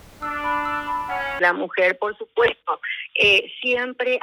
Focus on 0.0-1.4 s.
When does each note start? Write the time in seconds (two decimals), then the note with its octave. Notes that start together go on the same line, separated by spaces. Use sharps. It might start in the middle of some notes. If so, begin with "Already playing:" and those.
0.22 D4 E6
0.44 B5
0.65 E6
0.87 B5
1.08 C#4 F#5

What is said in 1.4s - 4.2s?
la mujer, por supuesto, siempre